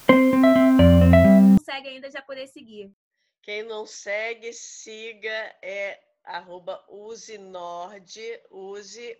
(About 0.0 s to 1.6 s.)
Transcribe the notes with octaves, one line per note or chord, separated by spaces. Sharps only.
C4 C5
C4
E5
C4
F2 D5
C4
E5
G3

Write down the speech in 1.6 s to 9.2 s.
segue ainda já poder seguir. Quem não segue, siga, é arroba use nord, use